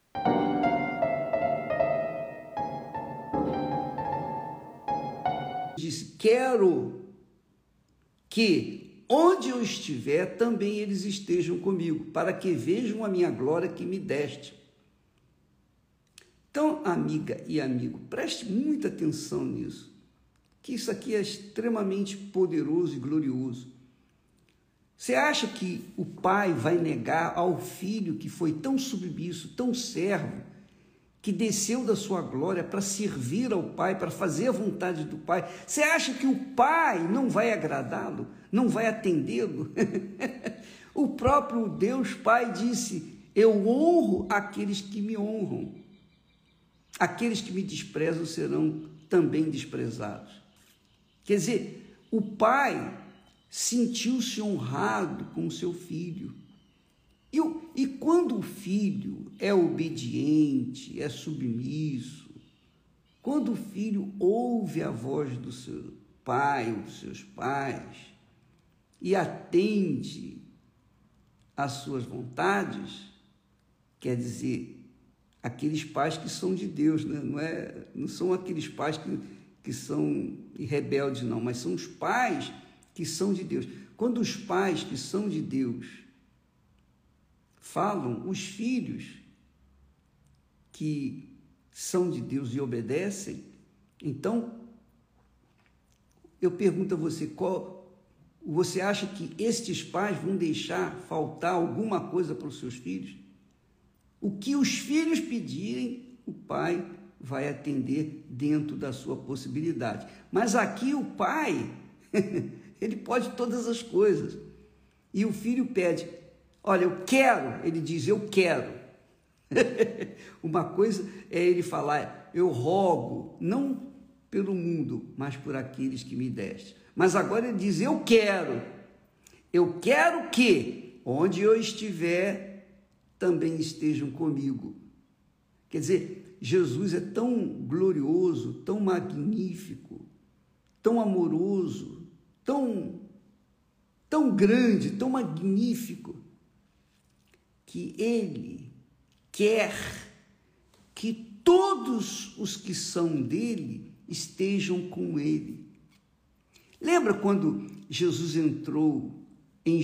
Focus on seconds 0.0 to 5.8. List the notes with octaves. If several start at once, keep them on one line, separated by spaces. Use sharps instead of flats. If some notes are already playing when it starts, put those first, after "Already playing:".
G5
B1 B2 G3 A#3 D4 F#5
F5
E5
E5
F5
D#5
E5
G#5
A5
D2 D3 G3 C4 G#5
G5
G#5
A5
G#5
A5
G#5
F#5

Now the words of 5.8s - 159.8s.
disse: "Quero que onde eu estiver, também eles estejam comigo, para que vejam a minha glória que me deste." Então, amiga e amigo, preste muita atenção nisso, que isso aqui é extremamente poderoso e glorioso. Você acha que o pai vai negar ao filho que foi tão submisso, tão servo, que desceu da sua glória para servir ao pai, para fazer a vontade do pai? Você acha que o pai não vai agradá-lo, não vai atendê-lo? o próprio Deus Pai disse: Eu honro aqueles que me honram, aqueles que me desprezam serão também desprezados. Quer dizer, o pai sentiu-se honrado com seu filho. E, e quando o filho é obediente, é submisso, quando o filho ouve a voz do seu pai ou dos seus pais e atende às suas vontades, quer dizer, aqueles pais que são de Deus, né? não, é, não são aqueles pais que, que são rebeldes, não, mas são os pais que são de Deus. Quando os pais que são de Deus falam, os filhos que são de Deus e obedecem, então eu pergunto a você, qual, você acha que estes pais vão deixar faltar alguma coisa para os seus filhos? O que os filhos pedirem, o pai vai atender dentro da sua possibilidade. Mas aqui o pai Ele pode todas as coisas. E o filho pede: Olha, eu quero. Ele diz: Eu quero. Uma coisa é ele falar: Eu rogo, não pelo mundo, mas por aqueles que me deste. Mas agora ele diz: Eu quero. Eu quero que, onde eu estiver, também estejam comigo. Quer dizer, Jesus é tão glorioso, tão magnífico, tão amoroso, tão, tão grande, tão magnífico, que ele quer que todos os que são dele estejam com ele. Lembra quando Jesus entrou em